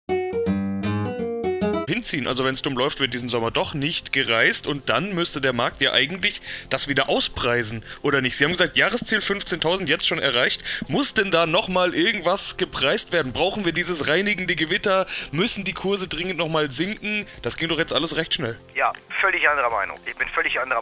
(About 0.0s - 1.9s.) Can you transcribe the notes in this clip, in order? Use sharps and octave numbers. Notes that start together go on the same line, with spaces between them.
F#4
A#4
G2
G#2
B3
A#3
F#4
G#3
E4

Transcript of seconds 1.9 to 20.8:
hinziehen. Also wenn es dumm läuft, wird diesen Sommer doch nicht gereist. Und dann müsste der Markt ja eigentlich das wieder auspreisen, oder nicht? Sie haben gesagt, Jahresziel 15.000 jetzt schon erreicht. Muss denn da nochmal irgendwas gepreist werden? Brauchen wir dieses reinigende Gewitter? Weiter? Müssen die Kurse dringend nochmal sinken? Das ging doch jetzt alles recht schnell. Ja, völlig anderer Meinung. Ich bin völlig anderer